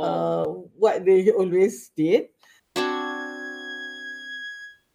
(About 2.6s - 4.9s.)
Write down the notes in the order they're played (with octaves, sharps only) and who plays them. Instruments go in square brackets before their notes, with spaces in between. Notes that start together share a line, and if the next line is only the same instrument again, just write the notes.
[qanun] C4 D4 F#4 [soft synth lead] G#6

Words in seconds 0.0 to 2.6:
uh, what they always did.